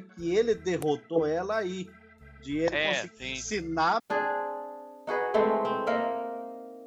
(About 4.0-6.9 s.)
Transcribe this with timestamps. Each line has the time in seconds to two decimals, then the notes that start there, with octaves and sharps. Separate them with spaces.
4.10 C4 D4 G#4
5.07 D#4 F#4 G#4 B4
5.34 E3 G#3 A3 C4
5.65 C4
5.87 A#3 D#4 A#4 E5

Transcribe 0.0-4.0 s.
que ele derrotou ela aí. De ele É, conseguir sim. ensinar